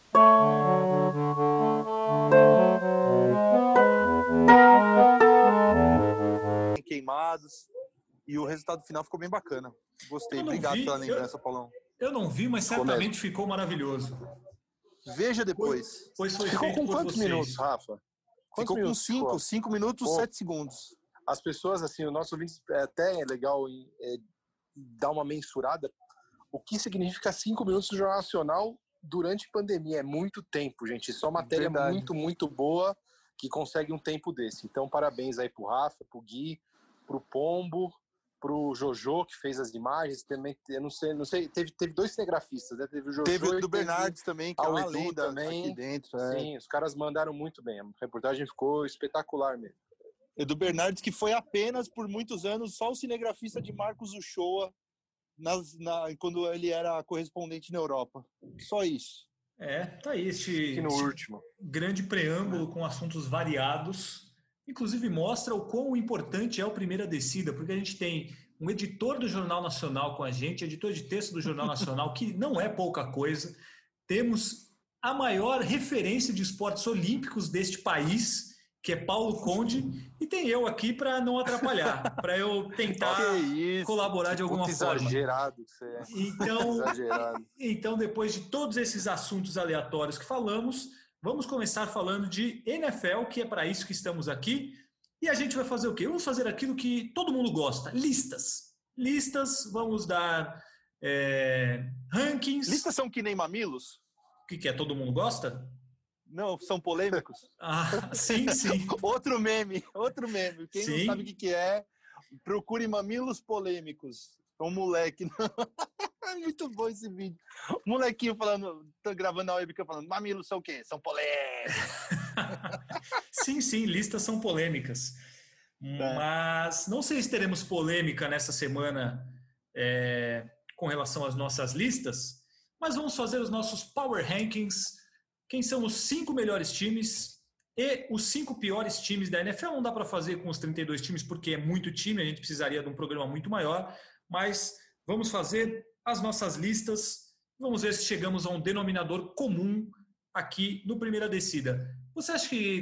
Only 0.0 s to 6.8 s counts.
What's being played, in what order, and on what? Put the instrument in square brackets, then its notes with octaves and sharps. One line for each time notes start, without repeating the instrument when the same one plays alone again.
[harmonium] A3 [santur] C#5
[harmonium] D3
F#3
D3
D3
D3
A3
A3
D3
[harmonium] A3 [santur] C5
[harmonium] F#3
F#3
B2
G#3
B3
[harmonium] G#3 [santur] B4
[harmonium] E2
E2
[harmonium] B3 [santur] A#4
[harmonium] G#3
B3
[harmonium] B3 [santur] A4
[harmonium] G#3
E2
G#2
G#2
G#2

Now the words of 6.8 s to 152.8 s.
em Queimados e o resultado final ficou bem bacana. Gostei. Obrigado vi, pela lembrança, eu, Paulão. Eu não vi, mas certamente ficou maravilhoso. Veja depois. Pois foi ficou com quantos vocês. minutos, Rafa? Quantos ficou minutos? com cinco, cinco minutos, Pô, sete segundos. As pessoas, assim, o nosso ouvinte é até legal em, é, dar uma mensurada. O que significa cinco minutos do Jornal Nacional durante pandemia? É muito tempo, gente. Só matéria Verdade. muito, muito boa que consegue um tempo desse. Então, parabéns aí pro Rafa, pro Gui, pro Pombo, pro Jojo, que fez as imagens. Também, eu não sei, não sei, teve, teve dois cinegrafistas, né? Teve o Jojo. Teve o do Bernardes também, que é uma lenda também. dentro. É. Sim, os caras mandaram muito bem. A reportagem ficou espetacular mesmo. do Bernardes, que foi apenas por muitos anos só o cinegrafista de Marcos Uchoa nas, na, quando ele era correspondente na Europa. Só isso. É, tá aí este, no último. grande preâmbulo com assuntos variados. Inclusive mostra o quão importante é o Primeira Descida, porque a gente tem um editor do Jornal Nacional com a gente, editor de texto do Jornal Nacional, que não é pouca coisa. Temos a maior referência de esportes olímpicos deste país, que é Paulo Conde, e tem eu aqui para não atrapalhar, para eu tentar colaborar de alguma forma. Exagerado que você é. Então, exagerado. então, depois de todos esses assuntos aleatórios que falamos, vamos começar falando de NFL, que é para isso que estamos aqui. E a gente vai fazer o quê? Vamos fazer aquilo que todo mundo gosta: listas. Listas, vamos dar é, rankings. Listas são que nem mamilos? O que, que é? Todo mundo gosta? Não, são polêmicos. ah, sim, sim. outro meme, outro meme. Quem sim. não sabe o que, que é, procure mamilos polêmicos. Um moleque. Muito bom esse vídeo. Molequinho falando, tô gravando na webcam falando, mamilos são o quê? São polêmicos. sim, sim, listas são polêmicas. É. Mas não sei se teremos polêmica nessa semana é, com relação às nossas listas, mas vamos fazer os nossos Power Rankings. Quem são os cinco melhores times e os cinco piores times da NFL? Não dá para fazer com os 32 times porque é muito time, a gente precisaria de um programa muito maior, mas vamos fazer as nossas listas. Vamos ver se chegamos a um denominador comum aqui no Primeira Descida. Você acha que